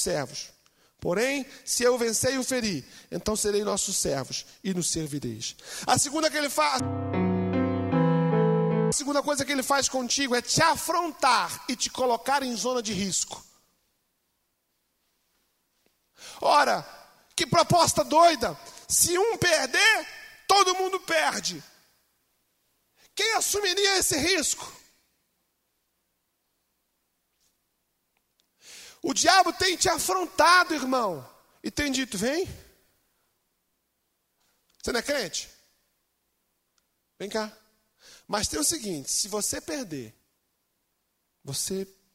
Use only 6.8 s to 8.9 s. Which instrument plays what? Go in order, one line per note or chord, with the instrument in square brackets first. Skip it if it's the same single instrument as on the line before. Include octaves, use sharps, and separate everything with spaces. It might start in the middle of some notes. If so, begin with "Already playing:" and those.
Already playing: [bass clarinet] G2 [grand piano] C3 C4
[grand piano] F#3
C4
[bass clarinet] E3 [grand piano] C4
[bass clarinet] E3 [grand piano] A3
[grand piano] A3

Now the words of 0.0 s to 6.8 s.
servos. Porém, se eu vencer e o ferir, então serei nossos servos e nos servireis. A segunda, que ele a